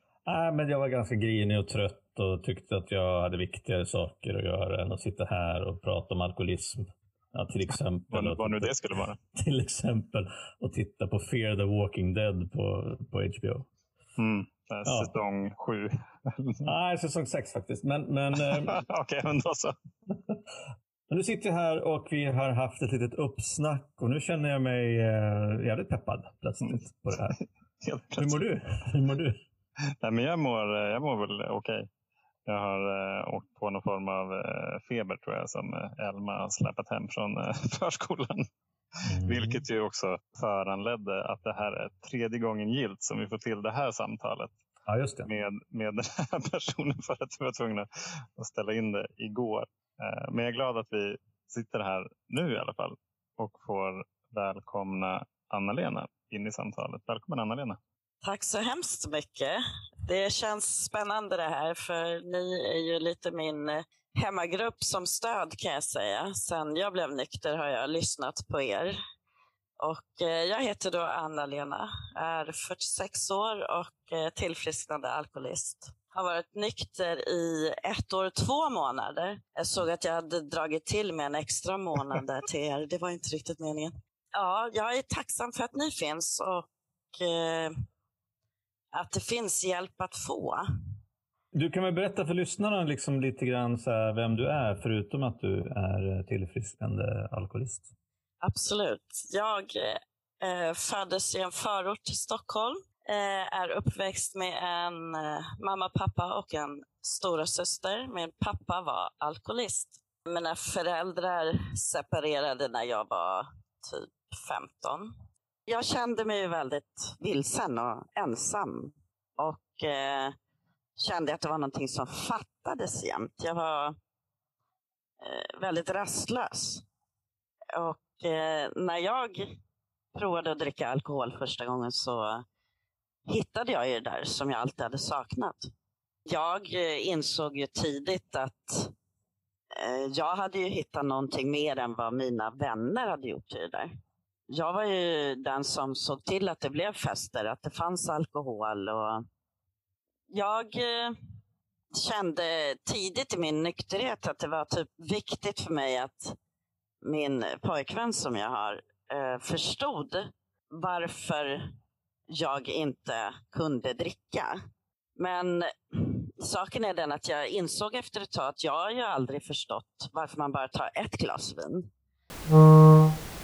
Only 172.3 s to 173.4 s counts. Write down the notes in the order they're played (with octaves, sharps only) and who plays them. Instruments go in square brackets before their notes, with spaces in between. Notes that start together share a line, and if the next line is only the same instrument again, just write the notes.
[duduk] D#3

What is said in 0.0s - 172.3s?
Nej, men jag var ganska grinig och trött och tyckte att jag hade viktigare saker att göra än att sitta här och prata om alkoholism. Ja, till exempel. Vad, vad nu det skulle vara. Till exempel att titta på Fear the Walking Dead på, på HBO. Mm. Ja. Säsong sju. Nej, säsong sex faktiskt. Men, men, Okej, okay, men då så. Men nu sitter jag här och vi har haft ett litet uppsnack och nu känner jag mig eh, jävligt peppad plötsligt på det här. Hur mår du? Hur mår du? Nej, men jag, mår, jag mår väl okej. Okay. Jag har eh, åkt på någon form av eh, feber tror jag som eh, Elma har släpat hem från eh, förskolan. Mm. Vilket ju också föranledde att det här är tredje gången gilt som vi får till det här samtalet. Ja. Med, med den här personen för att vi var tvungna att ställa in det igår. Eh, men jag är glad att vi sitter här nu i alla fall och får välkomna Anna-Lena in i samtalet. Välkommen Anna-Lena. Tack så hemskt mycket. Det känns spännande det här för ni är ju lite min hemmagrupp som stöd kan jag säga. Sen jag blev nykter har jag lyssnat på er. Och eh, jag heter då Anna-Lena, är 46 år och eh, tillfrisknande alkoholist har varit nykter i ett år och två månader. Jag såg att jag hade dragit till med en extra månad där till er. Det var inte riktigt meningen. Ja, jag är tacksam för att ni finns och eh, att det finns hjälp att få. Du kan väl berätta för lyssnarna liksom lite grann så vem du är, förutom att du är tillfrisknande alkoholist? Absolut. Jag eh, föddes i en förort till Stockholm Eh, Eh, är uppväxt med en eh, mamma, pappa och en stora syster. Min pappa var alkoholist. Mina föräldrar separerade när jag var typ 15. Jag kände mig väldigt vilsen och ensam. Och eh, kände att det var någonting som fattades jämt. Jag var eh, väldigt rastlös. Och eh, när jag provade att dricka alkohol första gången så hittade jag ju det där som jag alltid hade saknat. Jag eh, insåg ju tidigt att eh, jag hade ju hittat någonting mer än vad mina vänner hade gjort i det där. Jag var ju den som såg till att det blev fester, att det fanns alkohol. och Jag eh, kände tidigt i min nykterhet att det var typ viktigt för mig att min pojkvän som jag har förstod varför jag inte kunde dricka. Men saken är den att jag insåg efter ett tag att jag har ju aldrig förstått varför man bara tar ett glas vin.